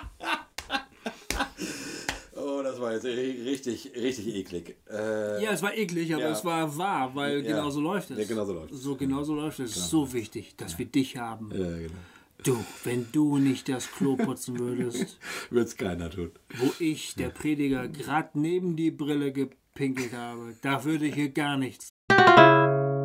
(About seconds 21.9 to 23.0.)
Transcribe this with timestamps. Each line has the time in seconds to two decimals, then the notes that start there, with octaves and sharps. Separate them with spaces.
22.10 G4
22.18 F#4
22.27 F4
22.37 C#3 E4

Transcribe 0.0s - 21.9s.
oh, das war jetzt ri- richtig, richtig eklig. Äh, Ja, es war eklig, aber Ja. es war wahr, weil Ja. genau so läuft es. Ja, genau so läuft es. So genau so läuft es. Es ist so wichtig, dass wir dich haben. ja, genau. Du, wenn du nicht das Klo putzen würdest, Wird's keiner tun. wo ich, der Prediger, gerade neben die Brille gepinkelt habe, da würde hier gar nichts